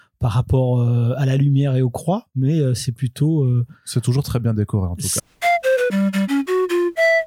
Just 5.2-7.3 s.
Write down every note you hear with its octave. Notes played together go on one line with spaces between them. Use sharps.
F5
C5
B4
G3
G3
C#4
F#4
F4
E5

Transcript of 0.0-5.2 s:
par rapport euh, à la lumière et aux croix, mais c'est plutôt. c'est toujours très bien décoré en tout cas.